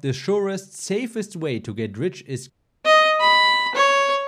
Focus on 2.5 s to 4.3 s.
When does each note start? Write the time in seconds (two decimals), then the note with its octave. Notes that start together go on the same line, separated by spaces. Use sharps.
2.85 D#5
3.20 B5
3.75 C#5